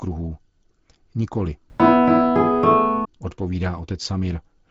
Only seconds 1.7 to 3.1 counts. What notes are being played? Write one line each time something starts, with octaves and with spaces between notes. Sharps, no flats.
B3 E4
E4
G#4
A3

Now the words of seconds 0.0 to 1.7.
kruhů? Nikoli,